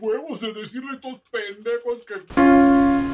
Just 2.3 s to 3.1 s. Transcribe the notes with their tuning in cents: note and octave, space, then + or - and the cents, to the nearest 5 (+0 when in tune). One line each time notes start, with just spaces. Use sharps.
C#4 +0 F4 +0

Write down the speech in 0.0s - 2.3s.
huevos de decirle a estos pendejos que